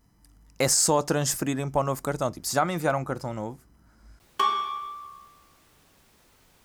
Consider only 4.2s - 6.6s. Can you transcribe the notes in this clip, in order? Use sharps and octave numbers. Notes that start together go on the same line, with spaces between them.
C#6 D6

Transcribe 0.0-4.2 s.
é só transferirem para o novo cartão. Tipo, se já me enviaram um cartão novo,